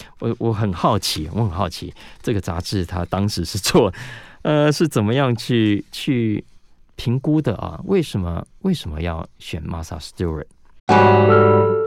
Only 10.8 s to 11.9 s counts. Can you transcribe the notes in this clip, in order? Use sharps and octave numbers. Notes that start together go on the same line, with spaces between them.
G#2 F#3 G3 F#5 G#5
A4 E6 F6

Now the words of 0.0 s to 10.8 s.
我我很好奇，我很好奇这个杂志它当时是做呃是怎么样去去评估的啊？为什么为什么要选 Martha Stewart？